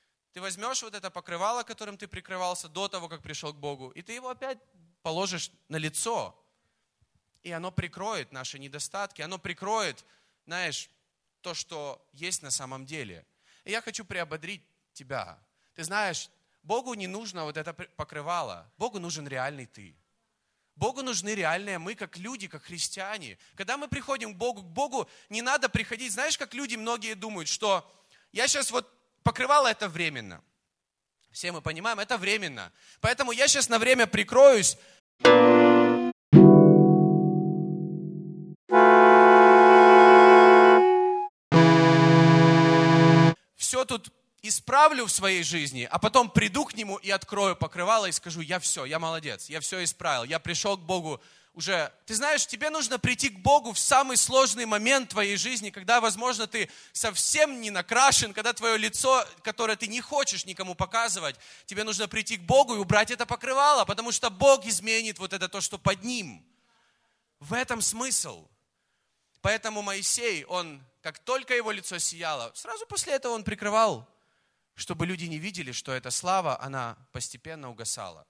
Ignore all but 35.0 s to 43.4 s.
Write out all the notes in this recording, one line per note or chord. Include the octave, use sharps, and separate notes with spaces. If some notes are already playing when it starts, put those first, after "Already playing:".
A#2 B3 D4 F4 B4
D3 D#3 G3 B3 E4 F#4
A3 F4 F#4 B4 G#5
C#3 E3 E4